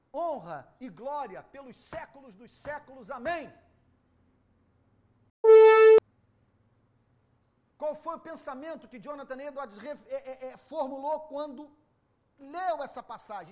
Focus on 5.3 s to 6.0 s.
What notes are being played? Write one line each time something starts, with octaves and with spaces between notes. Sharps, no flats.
A4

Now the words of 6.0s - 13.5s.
Qual foi o pensamento que Jonathan Edwards é, é, é, formulou quando leu essa passagem?